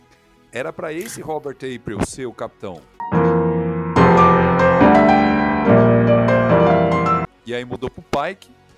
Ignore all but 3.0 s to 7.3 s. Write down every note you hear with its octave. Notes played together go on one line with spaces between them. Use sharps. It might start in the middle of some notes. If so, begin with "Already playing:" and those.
Already playing: A#5
F2 E3 A#3
F1 E2 C3 F3 C4 C6
D6
C5
D2 D3 G3
E5
G5
A#1 A#2 G3 A#3
D5
C5
F2 E3 G3 A#3 D5
D5
F5
E5
C6
E6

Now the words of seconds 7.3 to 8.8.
E aí mudou pro Pike.